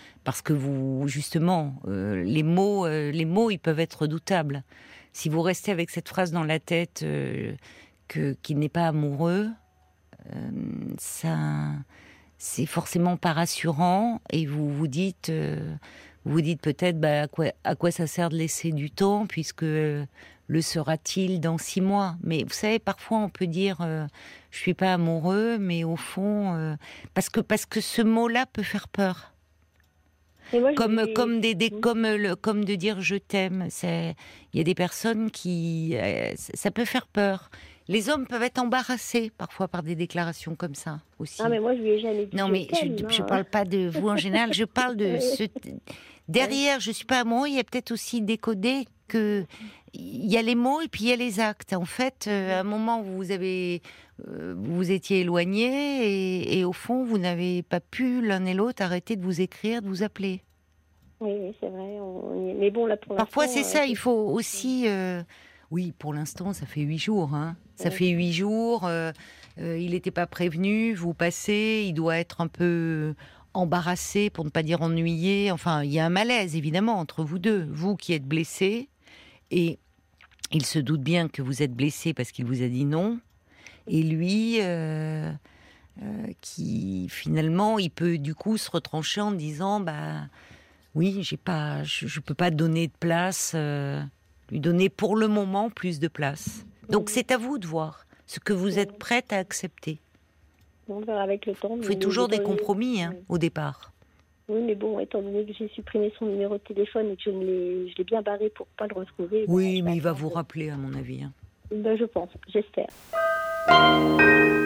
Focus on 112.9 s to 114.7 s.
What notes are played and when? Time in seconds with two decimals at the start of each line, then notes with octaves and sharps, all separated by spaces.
113.13 E5 D#6 G6
113.68 D#2 F5 C6
114.19 G#4 G6 A#6 D#7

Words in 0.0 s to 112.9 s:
parce que vous, justement, euh, les mots, les mots, ils peuvent être redoutables. Si vous restez avec cette phrase dans la tête que qu'il n'est pas amoureux, ça, c'est forcément pas rassurant, et vous vous dites, vous dites peut-être, bah, à quoi, à quoi ça sert de laisser du temps, puisque le sera-t-il dans six mois? Mais vous savez, parfois on peut dire euh, je suis pas amoureux, mais au fond, euh, parce que parce que ce mot-là peut faire peur. Comme comme des, des comme le comme de dire je t'aime. C'est il y a des personnes qui euh, ça peut faire peur. Les hommes peuvent être embarrassés parfois par des déclarations comme ça aussi. Ah mais moi je lui ai jamais dit. Non mais je, je parle pas de vous en général. Je parle de ce derrière. Je suis pas amoureux. Il y a peut-être aussi décodé que il y a les mots et puis il y a les actes. En fait, euh, à un moment vous avez euh, vous étiez éloigné et, au fond vous n'avez pas pu l'un et l'autre arrêter de vous écrire, de vous appeler. Oui, c'est vrai. Mais bon, là pour Parfois c'est ça. Euh, il faut aussi. Oui, pour l'instant, ça fait huit jours. Hein. Ça fait huit jours. il n'était pas prévenu. Vous passez. Il doit être un peu embarrassé, pour ne pas dire ennuyé. Enfin, il y a un malaise évidemment entre vous deux. Vous qui êtes blessé et il se doute bien que vous êtes blessé parce qu'il vous a dit non. Et lui, euh, euh, qui finalement, il peut du coup se retrancher en disant, bah oui, j'ai pas, je, je, peux pas donner de place, euh, lui donner pour le moment plus de place. Donc c'est à vous de voir ce que vous êtes prête à accepter. On verra avec le temps. Vous faites toujours des compromis hein, au départ. Oui, mais bon, étant donné que j'ai supprimé son numéro de téléphone et que je l'ai bien barré pour pas le retrouver. Oui, mais il va vous rappeler, à mon avis. Hein. Ben, je pense, j'espère.